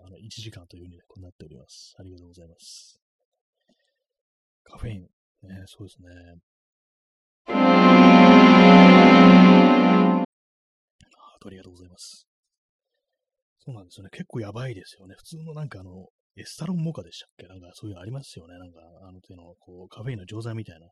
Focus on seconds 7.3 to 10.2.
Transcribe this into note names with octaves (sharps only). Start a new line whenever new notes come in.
F#3 G#3 B3 C4 D4 F4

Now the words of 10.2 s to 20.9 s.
ありがとうございます。そうなんですよね。結構やばいですよね。普通のなんかあの、エスタロンモカでしたっけ？なんかそういうのありますよね。なんかあの手のこうカフェインの錠剤みたいな。